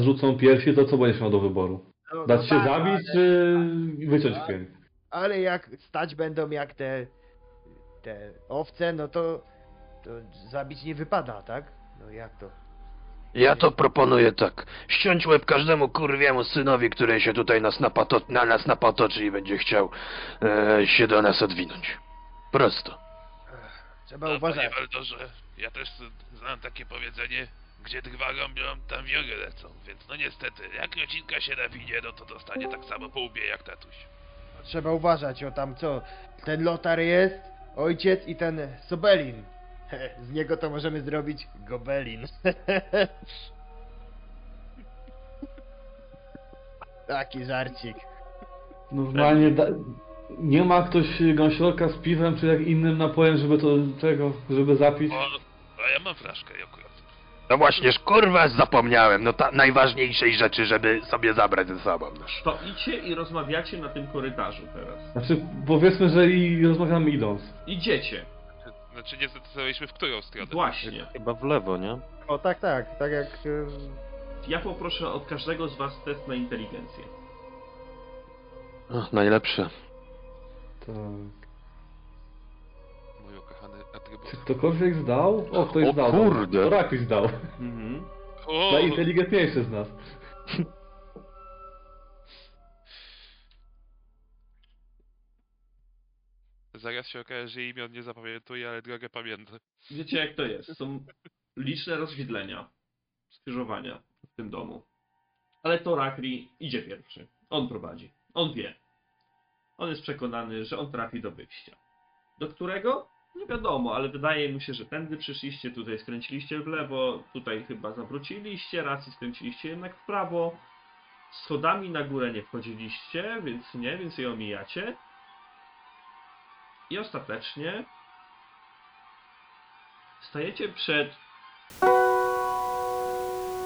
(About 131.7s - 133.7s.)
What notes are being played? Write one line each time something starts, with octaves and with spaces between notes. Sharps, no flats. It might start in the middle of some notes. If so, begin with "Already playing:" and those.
F#4 B4